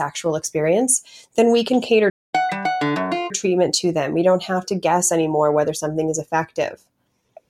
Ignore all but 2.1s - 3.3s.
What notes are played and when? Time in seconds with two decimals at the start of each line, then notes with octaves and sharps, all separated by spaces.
2.34 F#5
2.52 G3
2.65 F#5
2.81 D3
2.96 F#2
3.12 F4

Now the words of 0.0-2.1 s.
actual experience, then we can cater